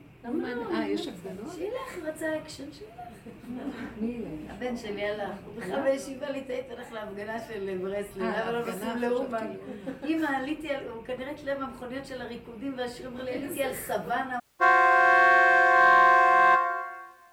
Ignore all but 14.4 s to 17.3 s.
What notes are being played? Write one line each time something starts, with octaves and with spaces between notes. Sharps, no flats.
F4 F#4 C5